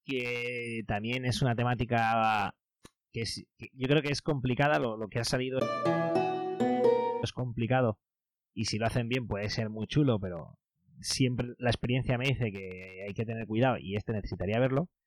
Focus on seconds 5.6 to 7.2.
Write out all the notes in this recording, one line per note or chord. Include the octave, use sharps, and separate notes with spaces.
D5
E3
F#4
B3
A#4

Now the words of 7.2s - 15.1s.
es complicado y si lo hacen bien puede ser muy chulo, pero siempre la experiencia me dice que hay que tener cuidado y este necesitaría verlo,